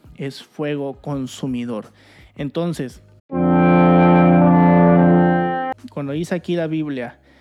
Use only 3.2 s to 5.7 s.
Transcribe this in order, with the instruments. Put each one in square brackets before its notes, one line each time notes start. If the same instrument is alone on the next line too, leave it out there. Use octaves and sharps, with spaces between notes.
[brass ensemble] F2 D3 F3 C4
D4
C4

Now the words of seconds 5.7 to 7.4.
cuando dice aquí la Biblia,